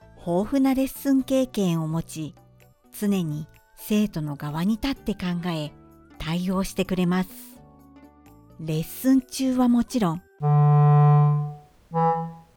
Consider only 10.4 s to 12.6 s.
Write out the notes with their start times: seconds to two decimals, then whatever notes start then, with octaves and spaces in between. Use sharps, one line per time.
10.41 D3
11.93 E3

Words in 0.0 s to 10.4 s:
豊富なレッスン経験を持ち、常に生徒の側に立って考え、対応してくれます。レッスン中はもちろん、